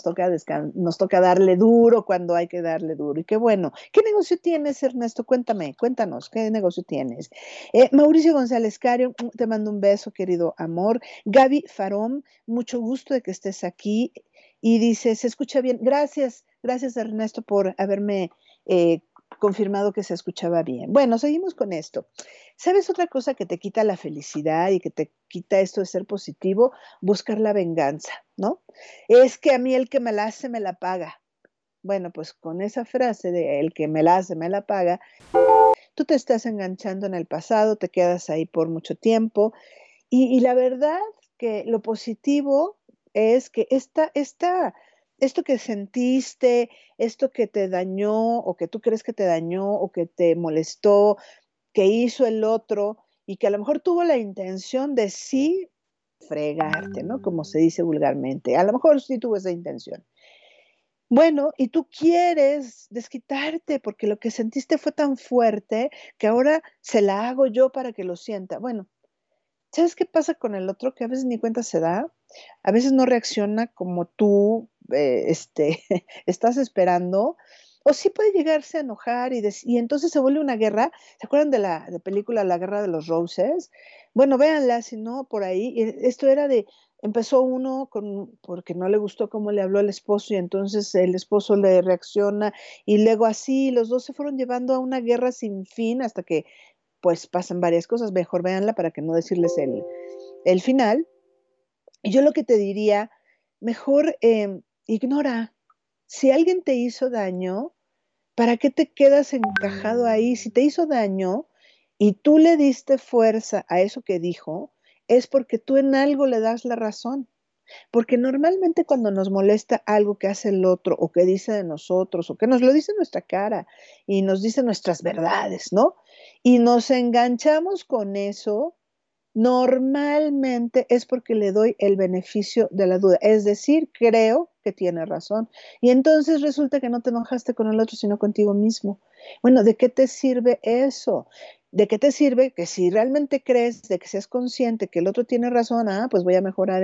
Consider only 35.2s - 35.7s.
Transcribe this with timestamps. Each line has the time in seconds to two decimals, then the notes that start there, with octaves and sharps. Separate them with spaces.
35.34 F4 A4 C5 G5
35.48 A5